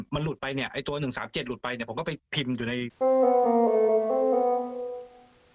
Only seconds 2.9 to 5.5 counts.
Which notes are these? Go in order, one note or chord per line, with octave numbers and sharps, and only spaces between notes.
C4
B3
A#3
A3
A3
C4
B3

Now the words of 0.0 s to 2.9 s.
มันหลุดไปเนี่ยไอ้ตัว137หลุดไปเนี่ยผมก็ไปพิมพ์อยู่ใน